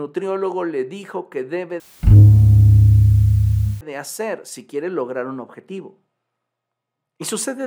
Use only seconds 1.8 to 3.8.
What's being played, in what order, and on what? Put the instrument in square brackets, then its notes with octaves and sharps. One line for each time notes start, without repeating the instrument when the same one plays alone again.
[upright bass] D2 G#2